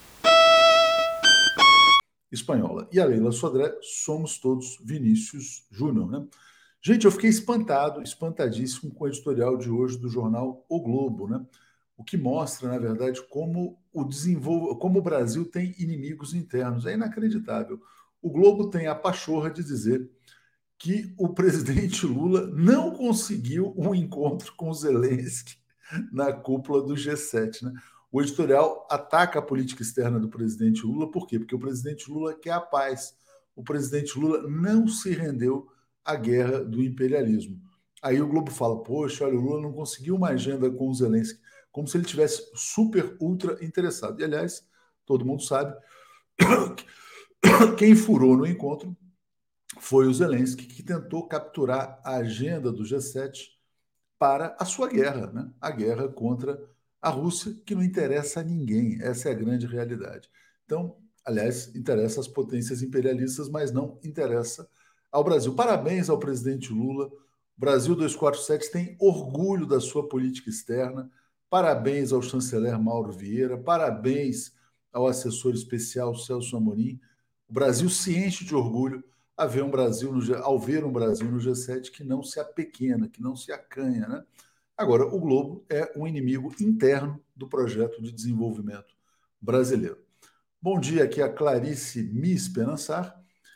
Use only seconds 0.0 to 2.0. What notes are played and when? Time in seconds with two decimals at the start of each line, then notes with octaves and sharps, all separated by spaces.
0.25 E5
1.24 G6
1.58 C#6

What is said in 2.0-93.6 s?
espanhola. E a Leila Sodré, somos todos Vinícius Júnior. Né? Gente, eu fiquei espantado, espantadíssimo com o editorial de hoje do jornal O Globo, né? o que mostra, na verdade, como o, desenvol... como o Brasil tem inimigos internos. É inacreditável. O Globo tem a pachorra de dizer que o presidente Lula não conseguiu um encontro com Zelensky na cúpula do G7. Né? O editorial ataca a política externa do presidente Lula, por quê? Porque o presidente Lula quer a paz. O presidente Lula não se rendeu à guerra do imperialismo. Aí o Globo fala: poxa, olha, o Lula não conseguiu uma agenda com o Zelensky, como se ele tivesse super, ultra interessado. E aliás, todo mundo sabe, quem furou no encontro foi o Zelensky, que tentou capturar a agenda do G7 para a sua guerra, né? a guerra contra a Rússia, que não interessa a ninguém, essa é a grande realidade. Então, aliás, interessa às potências imperialistas, mas não interessa ao Brasil. Parabéns ao presidente Lula. Brasil 247 tem orgulho da sua política externa. Parabéns ao chanceler Mauro Vieira. Parabéns ao assessor especial Celso Amorim. O Brasil se enche de orgulho ao ver um Brasil no, ao ver um Brasil no G7 que não se apequena, que não se acanha, né? Agora, o Globo é um inimigo interno do projeto de desenvolvimento brasileiro. Bom dia, aqui é a Clarice Me Esperançar.